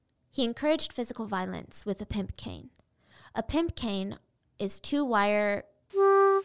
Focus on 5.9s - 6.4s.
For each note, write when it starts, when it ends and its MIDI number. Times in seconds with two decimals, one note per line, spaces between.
5.95 6.37 67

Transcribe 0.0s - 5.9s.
He encouraged physical violence with a pimp cane. A pimp cane is two wire